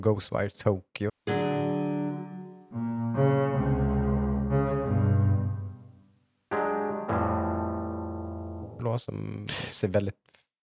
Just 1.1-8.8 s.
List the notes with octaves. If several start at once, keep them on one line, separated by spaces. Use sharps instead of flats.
D3 F#3 G#4
A#2
C#3
C#2 C3
C#3
G2 B2
F#3 G#3 D4 G4
F2 A2 E3 G3